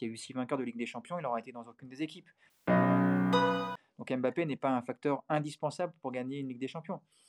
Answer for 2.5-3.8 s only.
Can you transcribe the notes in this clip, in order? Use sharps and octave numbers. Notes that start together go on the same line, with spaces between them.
B1 B2 F#3 C#4 D#5
B4 B5 D#6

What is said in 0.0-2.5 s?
Il y a eu six vainqueurs de Ligue des Champions. Il n'aura été dans aucune des équipes.